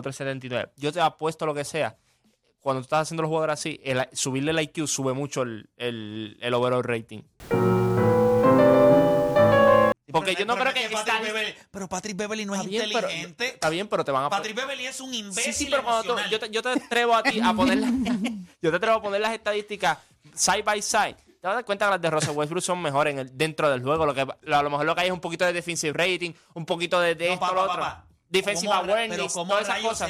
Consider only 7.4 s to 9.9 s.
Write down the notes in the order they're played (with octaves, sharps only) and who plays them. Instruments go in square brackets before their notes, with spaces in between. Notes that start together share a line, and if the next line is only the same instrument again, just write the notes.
[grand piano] A#2 F#3 A#4
A2 E3 B4
C3 E3 C5
D5
D5
C#3 E3
A2 E3 D5
C#5
C5